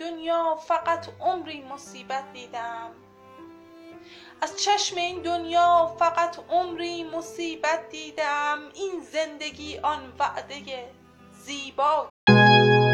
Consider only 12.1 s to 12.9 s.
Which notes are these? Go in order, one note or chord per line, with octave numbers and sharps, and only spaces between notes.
B2 G#3 G#5 G#6
G#5 G#6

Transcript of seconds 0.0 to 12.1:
دنیا فقط عمری مصیبت دیدم. از چشم این دنیا فقط عمری مصیبت دیدم. این زندگی آن وعده زیبا